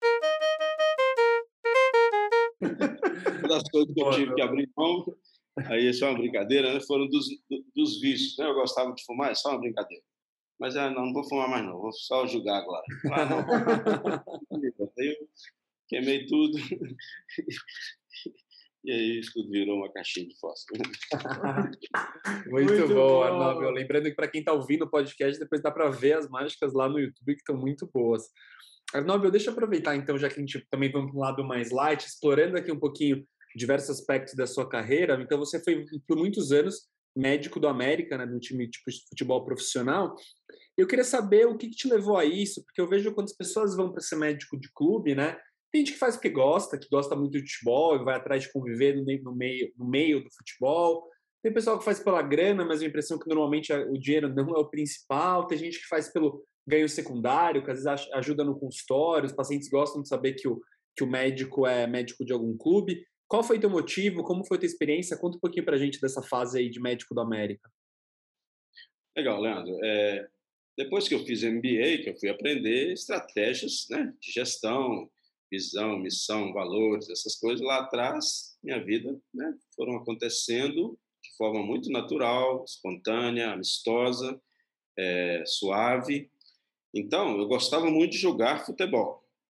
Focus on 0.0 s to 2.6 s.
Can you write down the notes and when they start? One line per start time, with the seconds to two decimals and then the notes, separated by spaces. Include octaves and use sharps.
0.03 A#4
0.22 D#5
0.41 D#5
0.60 D#5
0.79 D#5
0.99 C5
1.18 A#4
1.65 A#4
1.75 C5
1.94 A#4
2.13 G#4
2.32 A#4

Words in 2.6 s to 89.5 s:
das coisas que eu tive que abrir mão aí isso é uma brincadeira, né? foram dos, dos vícios. Né? Eu gostava de fumar, é só uma brincadeira. Mas ah, não, não vou fumar mais não, vou só julgar agora. Ah, eu queimei tudo. E aí isso tudo virou uma caixinha de fósforo. muito, muito, bom, Arnaldo. Lembrando que para quem está ouvindo o podcast, depois dá para ver as mágicas lá no YouTube que estão muito boas. Arnaldo, deixa eu aproveitar então, já que a gente também vamos para um lado mais light, explorando aqui um pouquinho diversos aspectos da sua carreira. Então, você foi por muitos anos médico do América, né, do time tipo, de futebol profissional. Eu queria saber o que, que te levou a isso, porque eu vejo quantas pessoas vão para ser médico de clube, né? Tem gente que faz porque gosta, que gosta muito de futebol, e vai atrás de conviver no meio, no meio, no meio do futebol. Tem pessoal que faz pela grana, mas a impressão é que normalmente o dinheiro não é o principal. Tem gente que faz pelo ganho secundário, que às vezes ajuda no consultório. Os pacientes gostam de saber que o, que o médico é médico de algum clube. Qual foi teu motivo? Como foi tua experiência? Conta um pouquinho para a gente dessa fase aí de médico do América. Legal, Leandro. É, depois que eu fiz MBA, que eu fui aprender estratégias né, de gestão, visão, missão, valores, essas coisas lá atrás, minha vida, né, foram acontecendo de forma muito natural, espontânea, amistosa, é, suave. Então, eu gostava muito de jogar futebol.